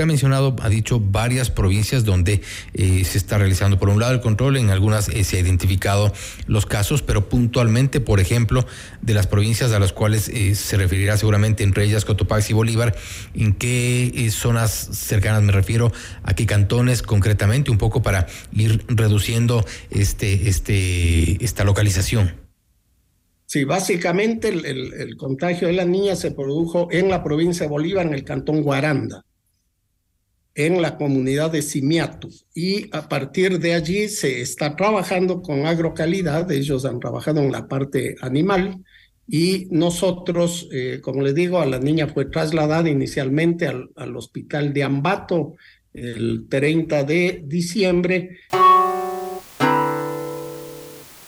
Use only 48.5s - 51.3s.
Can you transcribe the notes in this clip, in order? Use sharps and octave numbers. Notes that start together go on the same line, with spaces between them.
F#3 G3 F#4 G4
D3 C4 E4 B4 A#5